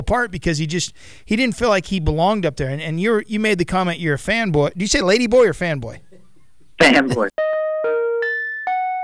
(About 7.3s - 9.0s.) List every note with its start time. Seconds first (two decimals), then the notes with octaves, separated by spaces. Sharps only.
7.38 D#5
7.53 D#5
7.84 A#4
8.22 A6
8.67 F#5